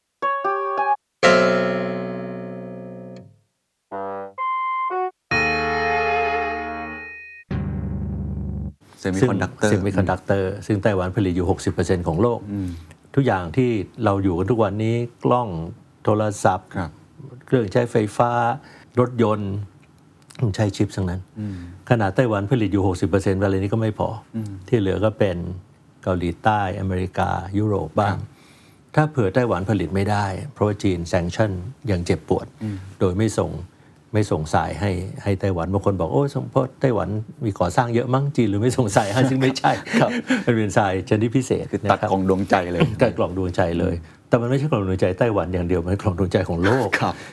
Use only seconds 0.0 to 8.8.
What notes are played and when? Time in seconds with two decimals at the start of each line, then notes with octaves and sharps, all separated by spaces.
0.22 C#5
0.44 G4
0.77 G#5
1.23 B1 C4 E5 F5
3.91 G2
4.37 C6
4.90 F#4
5.31 D#2 G#4 A4 F5 A#6 D#7
7.51 D2 G2 C3 F#3